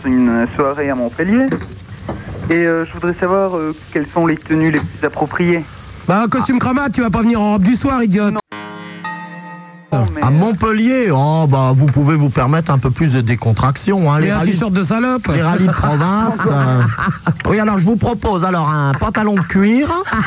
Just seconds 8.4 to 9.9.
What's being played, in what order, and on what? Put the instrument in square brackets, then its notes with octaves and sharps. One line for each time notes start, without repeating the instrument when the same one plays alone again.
[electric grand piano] G#2 [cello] D#3 F3
[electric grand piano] A5 D#6 A#6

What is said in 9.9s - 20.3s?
Non, mais À Montpellier, oh, bah, vous pouvez vous permettre un peu plus de décontraction. Hein, Et les un rallyes- t-shirt de salope. Les rallyes de province. euh, Oui, alors je vous propose alors un pantalon de cuir